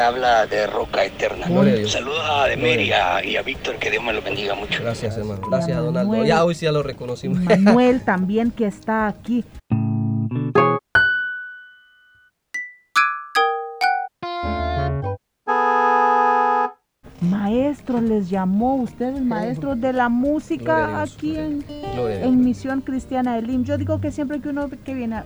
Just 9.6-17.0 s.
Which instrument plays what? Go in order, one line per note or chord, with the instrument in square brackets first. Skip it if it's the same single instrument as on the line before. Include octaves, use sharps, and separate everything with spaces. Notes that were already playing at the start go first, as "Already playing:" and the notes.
[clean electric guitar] A2 C#3
B2 D3
[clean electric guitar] B2 E3 [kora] G#4 C#5
[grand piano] F#6
[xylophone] B6
D6 E6 F#6 G#6 D7 D#7
A#4 G5 D#6 G#6
F#5 G5 F#6
[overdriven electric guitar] F4
[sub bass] D#2 [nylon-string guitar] A3 C#4 D4
[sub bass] D#2
[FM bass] C#3
[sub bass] G2 [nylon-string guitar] B4 C#5 G5
[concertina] B3 G#4 A4 G#5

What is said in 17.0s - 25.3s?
Maestro les llamó, ustedes maestros de la música aquí en, en Misión Cristiana de Lim. Yo digo que siempre que uno que viene